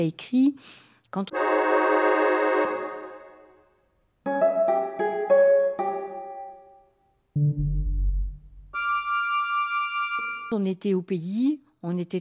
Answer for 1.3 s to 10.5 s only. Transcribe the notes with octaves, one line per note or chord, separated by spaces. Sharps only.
D#4 F#4 G#4 C5 C#5
C#4
E5
G4
G#4
C#5
G4
D3
F#1
F#1
D6 F6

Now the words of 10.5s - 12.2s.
on était au pays, on était